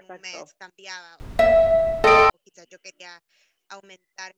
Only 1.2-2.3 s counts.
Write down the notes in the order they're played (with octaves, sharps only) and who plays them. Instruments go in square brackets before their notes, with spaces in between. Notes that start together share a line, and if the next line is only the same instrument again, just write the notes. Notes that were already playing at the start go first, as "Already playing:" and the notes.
[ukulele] E5
[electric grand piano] A4 D7 [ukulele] D#5 [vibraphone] G5 C6 D#6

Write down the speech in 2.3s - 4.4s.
o quizás yo quería aumentar